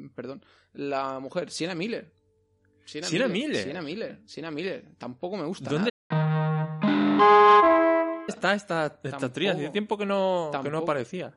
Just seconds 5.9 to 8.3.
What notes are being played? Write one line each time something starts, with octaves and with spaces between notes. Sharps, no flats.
D#3
G#3 D4
G#4 C6
E4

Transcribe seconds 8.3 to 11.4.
está esta, esta Tampoco. actriz? Hace tiempo que no, que no aparecía.